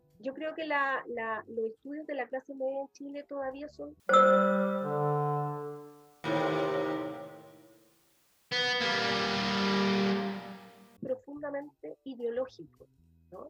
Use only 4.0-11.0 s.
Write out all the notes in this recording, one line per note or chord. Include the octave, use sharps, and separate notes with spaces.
G3 C5 E6
D3
D#2 A2 C3
B3
G3 A#3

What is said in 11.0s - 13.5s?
profundamente ideológicos, ¿no?